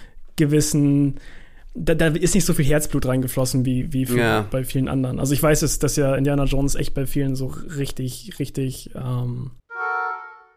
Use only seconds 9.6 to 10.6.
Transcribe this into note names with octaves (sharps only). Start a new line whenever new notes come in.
F#4 A4 A#4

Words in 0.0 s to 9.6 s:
gewissen da, da ist nicht so viel Herzblut reingeflossen wie, wie Ja. bei vielen anderen. Also ich weiß es, dass ja Indiana Jones echt bei vielen so richtig, richtig ähm,